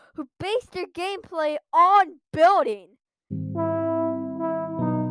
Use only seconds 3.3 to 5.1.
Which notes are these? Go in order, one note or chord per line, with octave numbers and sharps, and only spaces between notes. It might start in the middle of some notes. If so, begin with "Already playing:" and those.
Already playing: G#2 D#3 G3 C4
E4
E4
B2 F#3 B3 D#4